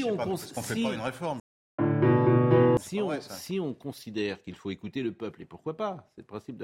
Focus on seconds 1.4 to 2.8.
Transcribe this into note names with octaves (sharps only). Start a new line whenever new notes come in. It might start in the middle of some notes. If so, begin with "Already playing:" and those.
A2 D3
B2
B2
B2 E3